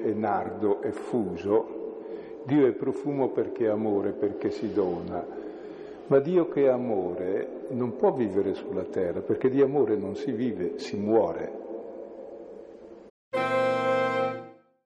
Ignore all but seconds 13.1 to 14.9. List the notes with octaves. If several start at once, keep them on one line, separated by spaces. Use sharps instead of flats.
A#2 E3 C4 C5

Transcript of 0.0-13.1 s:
è nardo, è fuso. Dio è profumo perché è amore, perché si dona. Ma Dio che è amore non può vivere sulla terra, perché di amore non si vive, si muore.